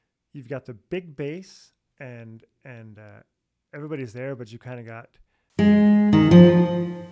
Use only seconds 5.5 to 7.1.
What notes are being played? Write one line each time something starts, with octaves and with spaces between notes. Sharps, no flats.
G#3
D#3
F3